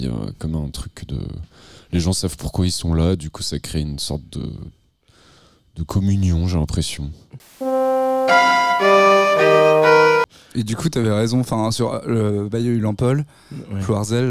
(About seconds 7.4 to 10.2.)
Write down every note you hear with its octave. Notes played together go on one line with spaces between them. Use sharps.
C4
F5 B5
G3 D5 D#5
D#3 G4 D#5
A#4 B4